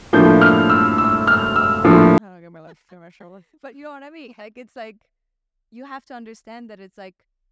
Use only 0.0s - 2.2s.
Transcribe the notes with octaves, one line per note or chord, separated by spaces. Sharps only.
A2 F3 A#3 D4 G6
F6
E6
E6
F6
E6
A2 F3 A#3 D4